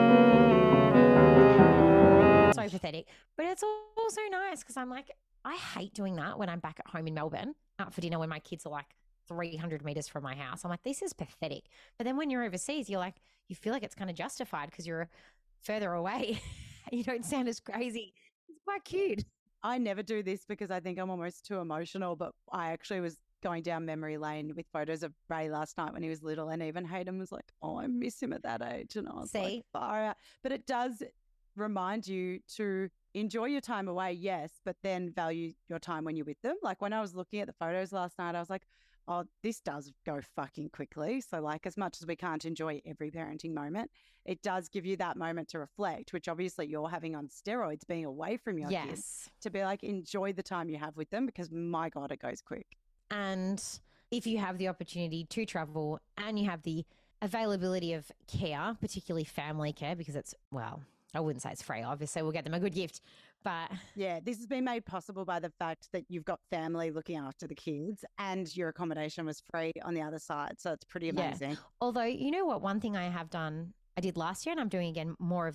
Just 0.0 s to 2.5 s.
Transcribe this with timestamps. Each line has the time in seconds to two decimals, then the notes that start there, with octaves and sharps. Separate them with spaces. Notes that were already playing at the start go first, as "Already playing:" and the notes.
Already playing: C#3 F#3 A#3
0.09 B3
0.31 D#2
0.51 F#3 A3
0.72 C#3
0.94 G#3 B3
1.16 D#2
1.36 C3
1.59 E2
1.79 E3 G3
2.01 F#1
2.21 C3 G#3